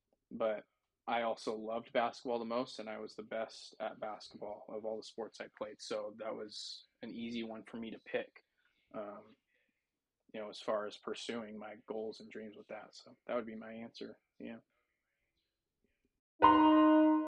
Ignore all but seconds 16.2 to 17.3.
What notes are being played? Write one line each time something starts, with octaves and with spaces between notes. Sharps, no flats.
D#4 B4 A#5 C6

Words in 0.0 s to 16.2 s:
but I also loved basketball the most, and I was the best at basketball of all the sports I played. So that was an easy one for me to pick. Um, you know, as far as pursuing my goals and dreams with that. So that would be my answer. Yeah.